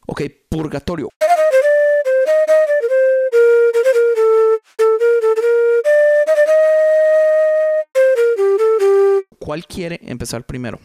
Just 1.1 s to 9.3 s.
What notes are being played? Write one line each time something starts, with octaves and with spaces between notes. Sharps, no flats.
D#5
F5
D#5
C5
D5
C5
D#5
D#5
D5
A#4
C5
A#4
A#4
C5
A#4
A4
A4
A#4
A4
A4
A#4
D5
D#5
D5
D#5
C5
A#4
G4
A4
G4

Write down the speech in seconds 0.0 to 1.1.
Ok, purgatorio.